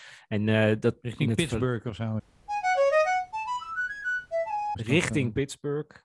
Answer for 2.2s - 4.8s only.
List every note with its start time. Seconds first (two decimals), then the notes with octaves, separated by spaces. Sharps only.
2.48 G#5
2.63 F#5
2.76 C#5
2.91 D#5
3.05 F#5
3.33 A5
3.47 B5
3.61 E6
3.75 F#6
3.89 G#6
4.04 F#6
4.31 E5
4.45 A5
4.50 G#5